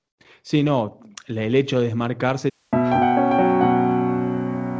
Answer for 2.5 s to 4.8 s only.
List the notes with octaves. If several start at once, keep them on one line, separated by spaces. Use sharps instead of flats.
B2 E5
B2 G5
F#5
C#4
G5
F#3
B2 F#5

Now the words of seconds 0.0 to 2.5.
Sí, no, el hecho de desmarcarse